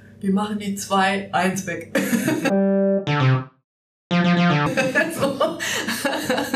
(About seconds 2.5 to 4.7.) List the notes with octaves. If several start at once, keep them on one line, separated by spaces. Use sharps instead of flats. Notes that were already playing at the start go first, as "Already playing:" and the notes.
Already playing: G3
D3
C3
F3
F3
F3
D3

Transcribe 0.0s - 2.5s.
wir machen die 2-1 weg.